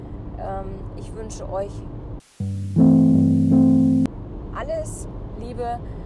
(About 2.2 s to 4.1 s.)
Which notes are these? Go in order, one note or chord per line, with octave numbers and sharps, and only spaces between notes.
G2
E3 A3 C4
G2
E3 A3 C4